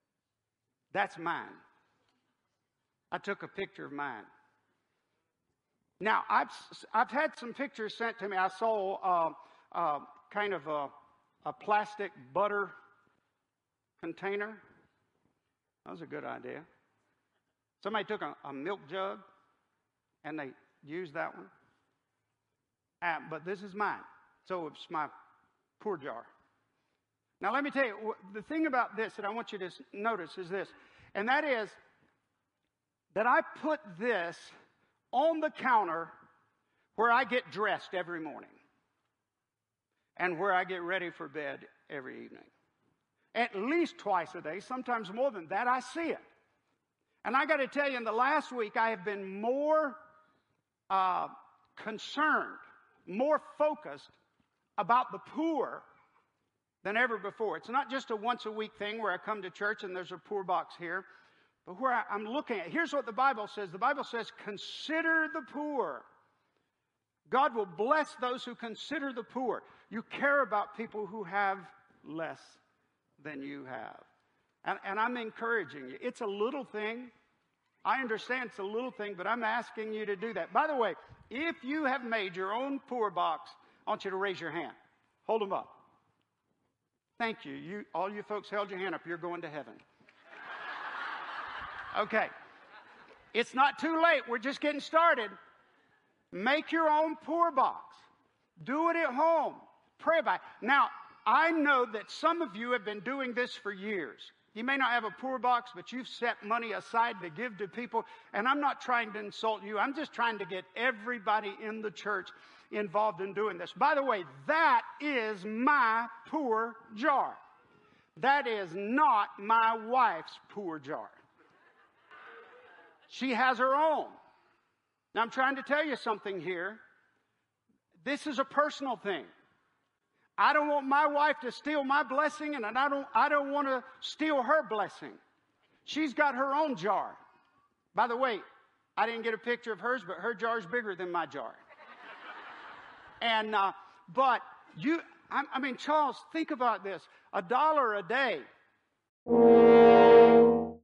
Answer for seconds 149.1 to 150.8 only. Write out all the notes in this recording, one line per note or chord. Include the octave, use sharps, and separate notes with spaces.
E2 A#3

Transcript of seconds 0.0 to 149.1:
That's mine. I took a picture of mine. Now, I've, I've had some pictures sent to me. I saw uh, uh, kind of a, a plastic butter container. That was a good idea. Somebody took a, a milk jug and they used that one. Uh, but this is mine. So it's my poor jar. Now, let me tell you, the thing about this that I want you to notice is this, and that is that I put this on the counter where I get dressed every morning and where I get ready for bed every evening at least twice a day, sometimes more than that, I see it. And I got to tell you, in the last week, I have been more uh, concerned, more focused about the poor than ever before. It's not just a once a week thing where I come to church and there's a poor box here, but where I, I'm looking at. Here's what the Bible says the Bible says, consider the poor. God will bless those who consider the poor. You care about people who have less than you have. And, and I'm encouraging you. It's a little thing. I understand it's a little thing, but I'm asking you to do that. By the way, if you have made your own poor box, I want you to raise your hand. Hold them up. Thank you. You, all you folks held your hand up. You're going to heaven. Okay. It's not too late. We're just getting started. Make your own poor box. Do it at home. Pray about it. Now, I know that some of you have been doing this for years. You may not have a poor box, but you've set money aside to give to people. And I'm not trying to insult you. I'm just trying to get everybody in the church involved in doing this. By the way, that is my poor jar. That is not my wife's poor jar. She has her own. Now I'm trying to tell you something here. This is a personal thing. I don't want my wife to steal my blessing and I don't, I don't want to steal her blessing. She's got her own jar. By the way, I didn't get a picture of hers, but her jar is bigger than my jar. and, uh, but you, I, I mean, Charles, think about this. A dollar a day,